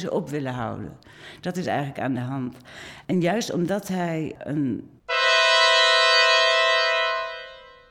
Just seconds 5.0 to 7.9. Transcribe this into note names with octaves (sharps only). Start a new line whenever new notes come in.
B4 C5 D#5 E5